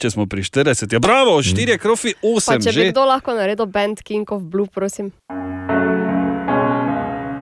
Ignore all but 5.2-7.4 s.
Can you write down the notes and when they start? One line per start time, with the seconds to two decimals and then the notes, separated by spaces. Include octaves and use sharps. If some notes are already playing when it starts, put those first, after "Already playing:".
5.30 F#2
5.69 C#3 F#3 A3
6.09 C#2
6.48 B2 G#3 C#4
6.87 C#2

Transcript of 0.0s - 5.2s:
če smo pri 40. Ja, bravo, štiri krofi, Pa osem če bi že. kdo lahko naredil band King of Blue, prosim.